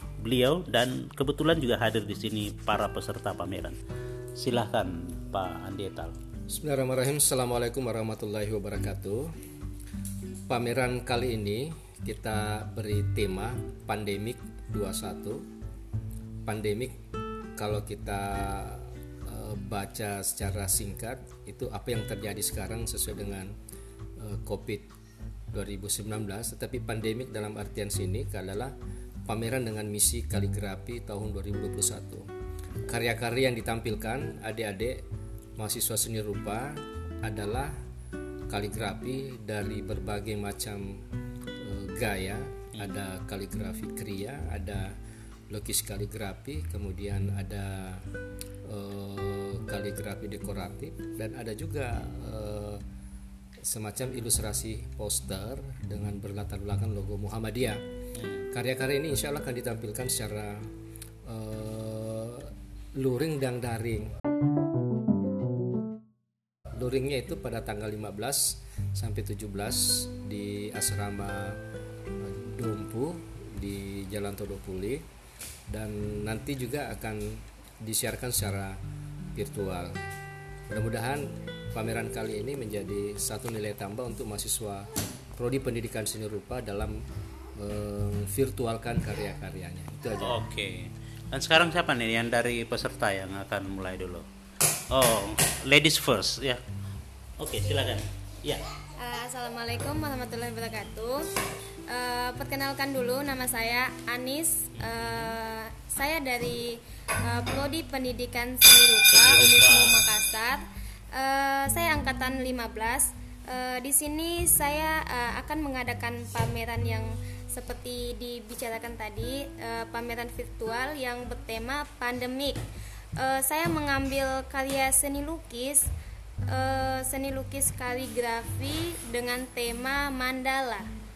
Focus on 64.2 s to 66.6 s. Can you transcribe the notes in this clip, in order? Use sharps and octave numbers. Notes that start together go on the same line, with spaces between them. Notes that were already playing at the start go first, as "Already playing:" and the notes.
D4
D3
E4
B2
A3
G2
C4
B2
F#3
A3